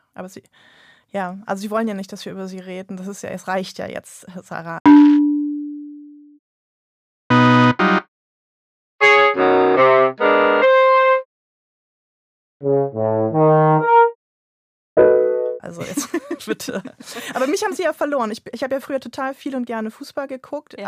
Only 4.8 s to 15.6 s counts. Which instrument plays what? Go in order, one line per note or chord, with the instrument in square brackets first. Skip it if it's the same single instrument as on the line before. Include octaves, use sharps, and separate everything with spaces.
[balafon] D4
[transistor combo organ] B2 B3 D#4
F#3 G3 D#4 F4
[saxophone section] G#4 C#5
F#2 B2 D#3 F#3
C3
G#3 B3 D4 A#4
C5
[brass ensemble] C#3
A2
D#3
A#4
[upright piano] F#4 A4 B4 D#5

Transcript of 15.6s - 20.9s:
Also jetzt bitte. Aber mich haben sie ja verloren. Ich, ich habe ja früher total viel und gerne Fußball geguckt, ja.